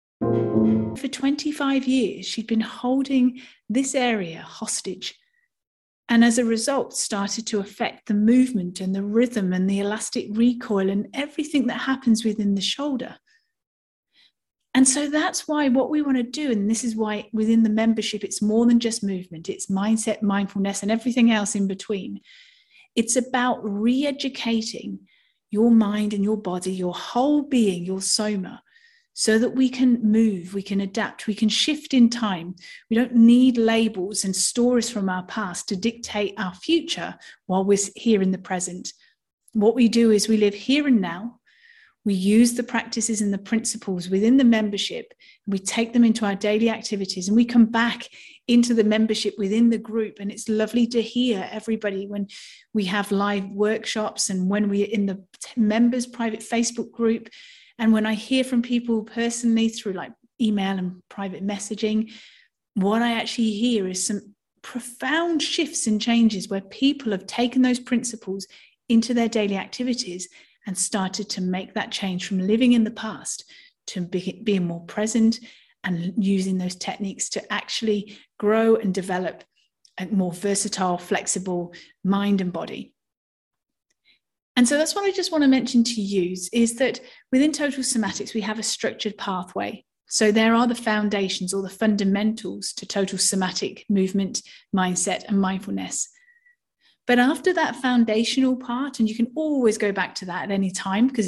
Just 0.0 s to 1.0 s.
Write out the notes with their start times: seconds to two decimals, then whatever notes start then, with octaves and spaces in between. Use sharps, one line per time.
0.21 A#2 E3 G#3 C4 F4
0.52 F#2 A2 C#3 F3 A3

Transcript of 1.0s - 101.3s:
for 25 years, she'd been holding this area hostage. And as a result, started to affect the movement and the rhythm and the elastic recoil and everything that happens within the shoulder. And so that's why what we want to do, and this is why within the membership, it's more than just movement, it's mindset, mindfulness, and everything else in between. It's about re educating your mind and your body, your whole being, your soma, so that we can move, we can adapt, we can shift in time. We don't need labels and stories from our past to dictate our future while we're here in the present. What we do is we live here and now we use the practices and the principles within the membership, we take them into our daily activities, and we come back into the membership within the group. And it's lovely to hear everybody when we have live workshops and when we're in the members' private Facebook group. And when I hear from people personally through like email and private messaging, what I actually hear is some profound shifts and changes where people have taken those principles into their daily activities and started to make that change from living in the past to be, being more present and using those techniques to actually grow and develop a more versatile, flexible mind and body. And so that's what I just want to mention to you is that within total somatics, we have a structured pathway. So there are the foundations or the fundamentals to total somatic movement, mindset, and mindfulness. But after that foundational part, and you can always go back to that at any time because